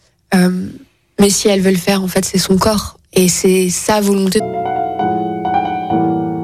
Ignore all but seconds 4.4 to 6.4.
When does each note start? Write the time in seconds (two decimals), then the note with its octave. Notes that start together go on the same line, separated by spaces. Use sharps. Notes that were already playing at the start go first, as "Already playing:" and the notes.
Already playing: B2 F#3 A3 E5 F5
4.54 F5
4.65 F#5
4.76 F5
4.99 A2 F3 G#3 F#5
5.45 F#5
5.54 G5
5.65 F#5
5.90 A2 E3 G3 A#3 F#5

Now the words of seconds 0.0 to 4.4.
euh, mais si elle veut le faire en fait c'est son corps et c'est sa volonté